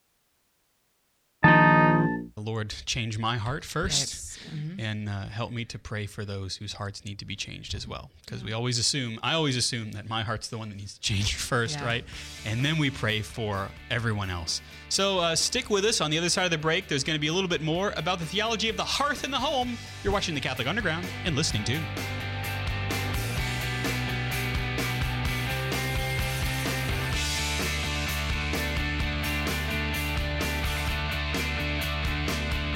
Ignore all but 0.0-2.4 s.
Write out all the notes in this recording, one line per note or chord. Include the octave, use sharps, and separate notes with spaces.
A#1 D#3 F3 D#4 A5